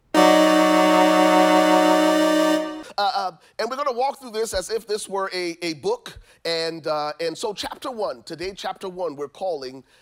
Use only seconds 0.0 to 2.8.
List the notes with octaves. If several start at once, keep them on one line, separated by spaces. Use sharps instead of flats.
F#3 D#4 D5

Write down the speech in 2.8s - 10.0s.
Uh, uh, and we're going to walk through this as if this were a, a book. And, uh, and so, chapter one, today, chapter one, we're calling